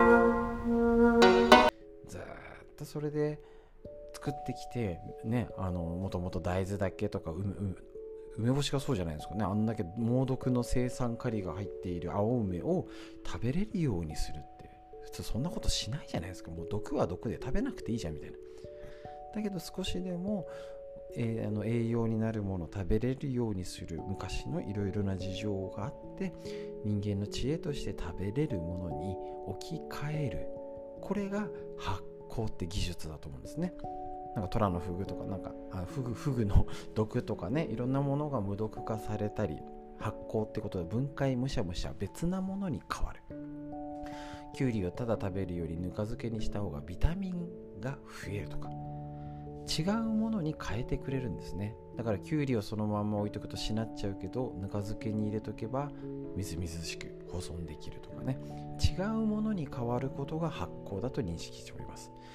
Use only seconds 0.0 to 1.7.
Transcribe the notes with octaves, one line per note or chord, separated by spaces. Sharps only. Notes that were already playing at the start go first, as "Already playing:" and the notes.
Already playing: F3 A#3
A#3
F#3
B3 D#4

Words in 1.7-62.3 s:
ずっとそれで作ってきてねあのもともと大豆だけとか梅干しがそうじゃないですかね。あんだけ猛毒の生産カリが入っている青梅を食べれるようにするって。普通そんなことしないじゃないですか。もう毒は毒で食べなくていいじゃんみたいな。だけど少しでも、えー、あの栄養になるものを食べれるようにする昔のいろいろな事情があって人間の知恵として食べれるものに置き換える。これが発酵って技術だと思うんですね。なんか虎のフグとかなんかあフグフグの 毒とかねいろんなものが無毒化されたり発酵ってことで分解むしゃむしゃ別なものに変わる。きゅうりをただ食べるよりぬか漬けにした方がビタミンが増えるとか。違うものに変えてくれるんですね。だからきゅうりをそのまま置いとくとしなっちゃうけどぬか漬けに入れとけばみずみずしく保存できるとかね。違うものに変わることが発酵だと認識しております。